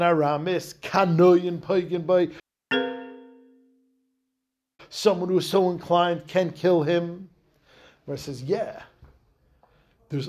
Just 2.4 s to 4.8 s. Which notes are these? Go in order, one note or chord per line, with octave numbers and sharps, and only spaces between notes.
C4 G#4 A#4 B4 F5